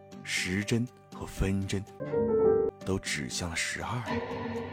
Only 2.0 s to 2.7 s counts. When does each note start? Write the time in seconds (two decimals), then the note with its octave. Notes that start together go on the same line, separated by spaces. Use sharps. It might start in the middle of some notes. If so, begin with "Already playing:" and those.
Already playing: D3 F3 C5
2.11 A#4
2.17 D2
2.28 A4
2.39 F3 A4
2.45 G4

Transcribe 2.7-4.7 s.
都指向了十二。